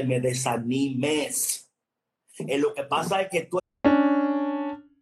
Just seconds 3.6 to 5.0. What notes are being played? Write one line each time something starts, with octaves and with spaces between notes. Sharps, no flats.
C#4 D4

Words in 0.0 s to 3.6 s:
me desanimes. Eh, lo que pasa es que tú